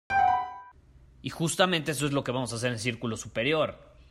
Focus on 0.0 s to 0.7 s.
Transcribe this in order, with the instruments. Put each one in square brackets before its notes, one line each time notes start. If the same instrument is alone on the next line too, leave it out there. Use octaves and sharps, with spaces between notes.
[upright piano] G5
F#5
B5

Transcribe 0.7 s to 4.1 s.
Y justamente eso es lo que vamos a hacer en el Círculo Superior.